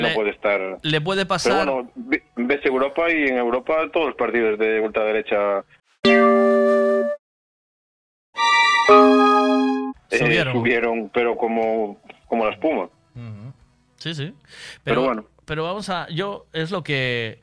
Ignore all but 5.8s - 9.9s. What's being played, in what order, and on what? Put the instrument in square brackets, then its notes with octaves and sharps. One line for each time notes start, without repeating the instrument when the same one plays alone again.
[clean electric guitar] A#3 F5 [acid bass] G4 [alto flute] D5
[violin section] A#5 D6 B6
[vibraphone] C4 [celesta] G#4 [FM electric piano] D#5 D#6 [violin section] G#5